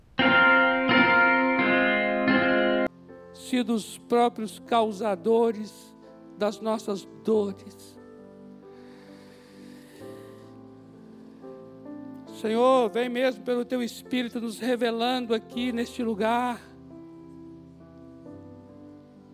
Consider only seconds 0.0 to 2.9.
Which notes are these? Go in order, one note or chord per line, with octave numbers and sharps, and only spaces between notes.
C4 F4 A#4 F5
C4 F4 A#4 F5
G#3 C4 F4
G#3 C4 F4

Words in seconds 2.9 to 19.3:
sido os próprios causadores das nossas dores. Senhor, vem mesmo pelo teu Espírito nos revelando aqui neste lugar.